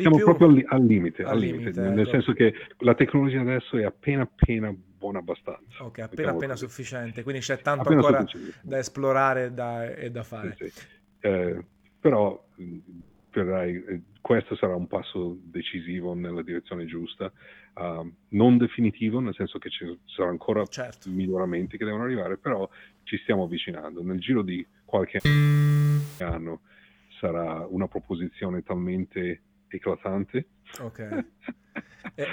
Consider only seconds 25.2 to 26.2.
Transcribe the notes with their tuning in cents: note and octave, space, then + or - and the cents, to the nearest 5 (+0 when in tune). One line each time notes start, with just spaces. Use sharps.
D3 -5